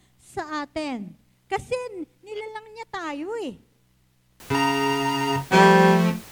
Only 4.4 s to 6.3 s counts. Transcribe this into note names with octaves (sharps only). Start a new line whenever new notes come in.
C#3 A#5
F3 G3 A3